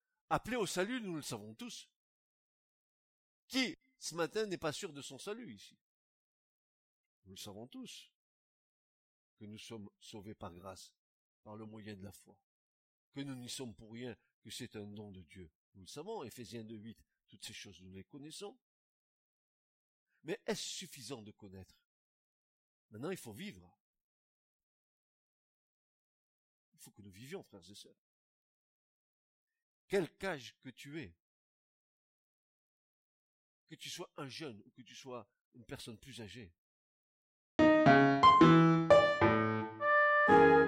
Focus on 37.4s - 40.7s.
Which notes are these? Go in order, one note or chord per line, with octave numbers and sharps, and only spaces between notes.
D#4
C#3
C6
E3
D5
A2
D5
F#2 E3 G#4 A#4 G#5